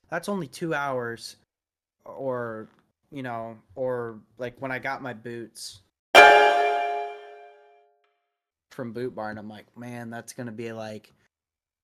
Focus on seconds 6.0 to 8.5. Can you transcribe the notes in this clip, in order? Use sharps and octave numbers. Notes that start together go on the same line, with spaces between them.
G#4 D5 F5 G5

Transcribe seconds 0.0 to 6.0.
That's only two hours, or you know, or like when I got my boots